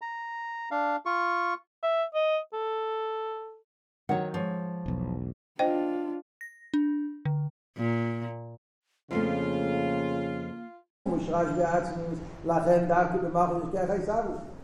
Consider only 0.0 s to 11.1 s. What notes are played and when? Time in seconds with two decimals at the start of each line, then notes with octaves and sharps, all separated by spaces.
0.02 A#5
0.71 D4 F5
1.06 F4 C#6
1.83 E5
2.15 D#5
2.53 A4
4.09 D#3 F#3 C#5 F#5
4.34 G#2 F3 C#5
4.86 E1 B1
5.59 D4 F4 C5 D#5 G5
6.41 A#6
6.74 D4
7.25 D3
7.77 A#2
9.11 F2 C#3 F3 A3 A#3 F4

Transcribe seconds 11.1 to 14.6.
מושרש בעצמוס, לכן דווקא במלכוס יש כיח האיסהבוס.